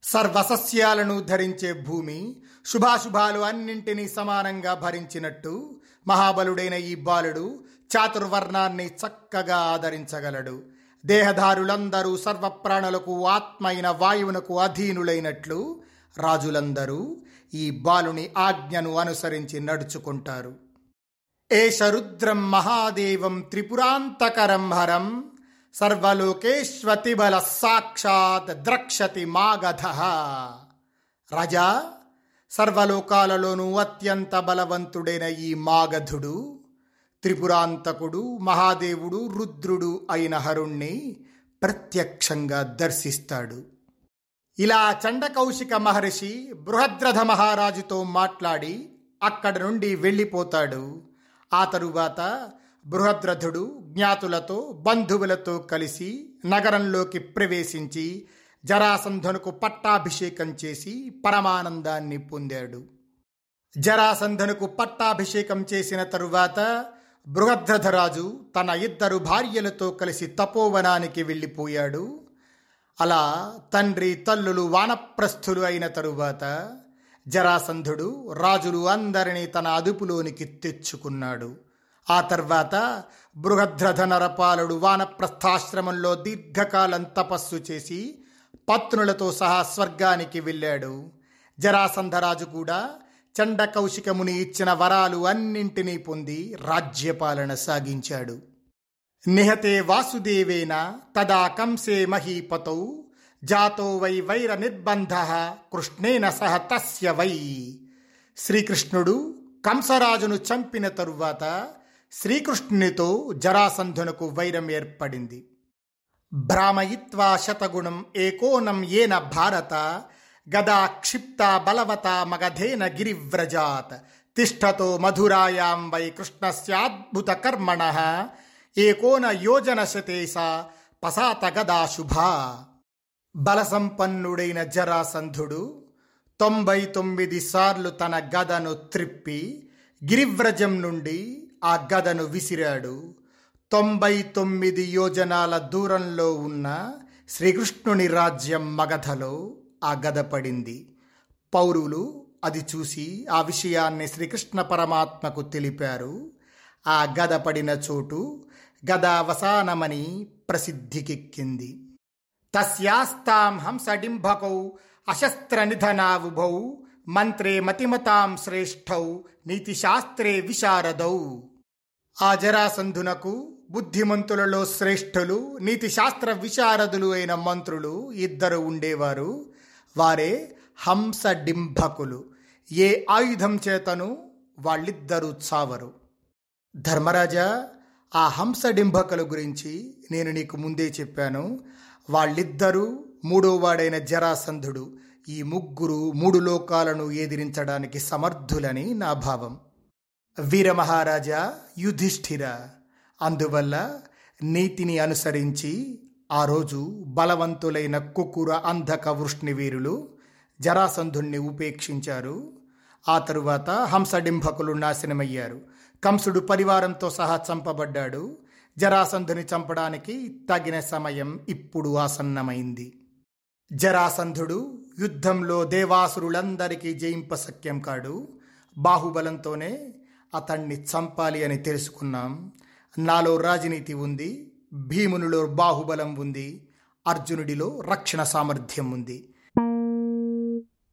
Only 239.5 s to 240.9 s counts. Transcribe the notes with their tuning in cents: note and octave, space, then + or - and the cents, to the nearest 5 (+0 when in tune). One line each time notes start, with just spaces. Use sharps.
A#3 +0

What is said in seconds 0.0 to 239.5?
సర్వసస్యాలను ధరించే భూమి శుభాశుభాలు అన్నింటినీ సమానంగా భరించినట్టు మహాబలుడైన ఈ బాలుడు చాతుర్వర్ణాన్ని చక్కగా ఆదరించగలడు. దేహదారులందరూ సర్వప్రాణులకు ఆత్మైన వాయువునకు అధీనులైనట్లు రాజులందరూ ఈ బాలుని ఆజ్ఞను అనుసరించి నడుచుకుంటారు. ఏషరుద్రం మహాదేవం త్రిపురాంతకరం హరం సర్వలోకేష్వతిబల సాక్షాత్ ద్రక్షతి మాగధ. రజా సర్వలోకాలలోనూ అత్యంత బలవంతుడైన ఈ మాగధుడు త్రిపురాంతకుడు మహాదేవుడు రుద్రుడు అయిన హరుణ్ణి ప్రత్యక్షంగా దర్శిస్తాడు. ఇలా చండకౌశిక మహర్షి బృహద్రథ మహారాజుతో మాట్లాడి అక్కడ నుండి వెళ్ళిపోతాడు. ఆ తరువాత బృహద్రథుడు జ్ఞాతులతో బంధువులతో కలిసి నగరంలోకి ప్రవేశించి జరాసంధనుకు పట్టాభిషేకం చేసి పరమానందాన్ని పొందాడు. జరాసంధనుకు పట్టాభిషేకం చేసిన తరువాత బృహద్రథరాజు తన ఇద్దరు భార్యలతో కలిసి తపోవనానికి వెళ్ళిపోయాడు. అలా తండ్రి తల్లులు వానప్రస్థులు అయిన తరువాత జరాసంధుడు రాజులు అందరినీ తన అదుపులోనికి తెచ్చుకున్నాడు. ఆ తర్వాత బృహద్రథ నరపాలుడు వానప్రస్థాశ్రమంలో దీర్ఘకాలం తపస్సు చేసి పత్నులతో సహా స్వర్గానికి వెళ్ళాడు. జరాసంధరాజు కూడా చండకౌశికముని ఇచ్చిన వరాలు అన్నింటినీ పొంది రాజ్యపాలన సాగించాడు. నిహతే వాసుదేవేన తదా కంసే మహీపతౌ జాతో వై వైర నిర్బంధ కృష్ణేన సహ తస్య వై. శ్రీకృష్ణుడు కంసరాజును చంపిన తరువాత శ్రీకృష్ణునితో జరాసంధునకు వైరం ఏర్పడింది. భ్రామయిత్వా శతగుణం ఏకోనం ఏన భారత గదా క్షిప్త బలవత మగధేన గిరివ్రజాత్. తిష్టతో మధురాయాం వై కృష్ణస్యాద్భుత కర్మణ ఏకోన యోజన శతేస పసాత గదా బలసంపన్నుడైన జరాసంధుడు తొంభై తొమ్మిది సార్లు తన గదను త్రిప్పి గిరివ్రజం నుండి ఆ గదను విసిరాడు. తొంభై తొమ్మిది యోజనాల దూరంలో ఉన్న శ్రీకృష్ణుని రాజ్యం మగధలో ఆ గద పడింది. పౌరులు అది చూసి ఆ విషయాన్ని శ్రీకృష్ణ పరమాత్మకు తెలిపారు. ఆ గద పడిన చోటు గదావసానమని ప్రసిద్ధికెక్కింది. తస్యాస్తాం హంసడింభకౌ అశస్త్ర నిధనావుభౌ మంత్రే మతిమతాం శ్రేష్ఠౌ నీతిశాస్త్రే విశారదౌ. ఆ జరాసంధునకు బుద్ధిమంతులలో శ్రేష్ఠులు నీతిశాస్త్ర విశారదులు అయిన మంత్రులు ఇద్దరు ఉండేవారు. వారే హంసడింభకులు. ఏ ఆయుధం చేతను వాళ్ళిద్దరూ చావరు. ధర్మరాజా ఆ హంసడింభకుల గురించి నేను నీకు ముందే చెప్పాను. వాళ్ళిద్దరూ మూడోవాడైన జరాసంధుడు. ఈ ముగ్గురు మూడు లోకాలను ఎదిరించడానికి సమర్థులని నా భావం. వీరమహారాజా యుధిష్ఠిర. అందువల్ల నీతిని అనుసరించి ఆ రోజు బలవంతులైన కుకుర అంధక వృష్ణివీరులు జరాసంధుణ్ణి ఉపేక్షించారు. ఆ తరువాత హంసడింభకులు నాశనమయ్యారు. కంసుడు పరివారంతో సహా చంపబడ్డాడు. జరాసంధుని చంపడానికి తగిన సమయం ఇప్పుడు ఆసన్నమైంది. జరాసంధుడు యుద్ధంలో దేవాసురులందరికీ జయింపశక్యం కాడు. బాహుబలంతోనే అతన్ని చంపాలి అని తెలుసుకున్నాం. నాలో రాజనీతి ఉంది. భీమునిలో బాహుబలం ఉంది. అర్జునుడిలో రక్షణ సామర్థ్యం ఉంది.